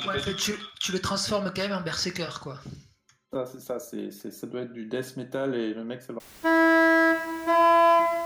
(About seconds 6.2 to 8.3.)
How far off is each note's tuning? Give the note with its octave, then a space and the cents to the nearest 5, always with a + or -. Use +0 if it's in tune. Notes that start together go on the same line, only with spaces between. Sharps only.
E4 -15
E4 +35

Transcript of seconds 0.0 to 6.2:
Ouais, tu, tu, le transformes quand même en berserker, quoi. Ça, c'est ça, c'est, ça doit être du death metal et le mec, ça va